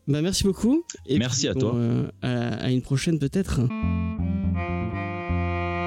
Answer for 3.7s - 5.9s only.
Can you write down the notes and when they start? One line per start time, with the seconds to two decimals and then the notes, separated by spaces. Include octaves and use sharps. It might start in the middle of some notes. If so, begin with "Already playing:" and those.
Already playing: A3
3.83 F2
4.19 F2 G3
4.44 F2
4.56 F3
4.69 F2
4.81 A2
4.93 G2 F3
5.29 F2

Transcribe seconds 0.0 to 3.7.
Bah, merci beaucoup. Et Merci puis, à bon, toi. euh, à, à une prochaine peut-être.